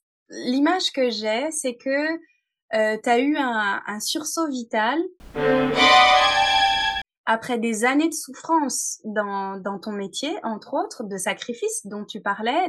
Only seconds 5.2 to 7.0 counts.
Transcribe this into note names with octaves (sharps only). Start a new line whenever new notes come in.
D3 C4
D5 D#5 F#5 B5 C6 D6
G5 A5 G#6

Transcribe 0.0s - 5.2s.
l'image que j'ai, c'est que euh, tu as eu un, sursaut vital